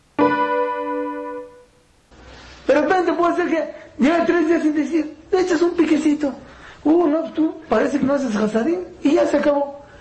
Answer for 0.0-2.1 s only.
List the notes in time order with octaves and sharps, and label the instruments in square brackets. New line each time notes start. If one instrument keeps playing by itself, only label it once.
[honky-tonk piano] D4 B4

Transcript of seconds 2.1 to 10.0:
De repente puede ser que lleve tres días sin decir, le echas un piquecito. Uh, no, tú parece que no haces hasadín y ya se acabó.